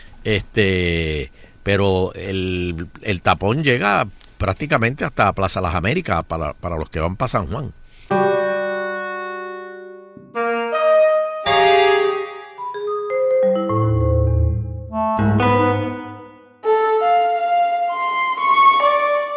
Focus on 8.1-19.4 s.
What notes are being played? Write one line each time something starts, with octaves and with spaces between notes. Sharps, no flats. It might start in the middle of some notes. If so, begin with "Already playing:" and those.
G3 F#4 G4
A#3
D#5
G4 G#4 C#5 F5 A#5
B5
G#4
D#6
C5
C5
G3
E4
A2
D#2
C5
E2
A3
C2 G#2
G#2 B3 B4
G#2
A4
F5
F5
C6
C#6
D5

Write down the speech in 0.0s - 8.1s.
Este, pero el, el tapón llega prácticamente hasta Plaza Las Américas para, para los que van para San Juan.